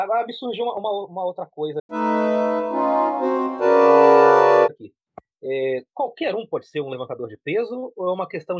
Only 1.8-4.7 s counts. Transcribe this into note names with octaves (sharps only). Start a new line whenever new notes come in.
A3 D#4 B4 E5
C#4 D#4 F4
C4 F#4 C5
C#3 F#4 A#4 B4 D5 A5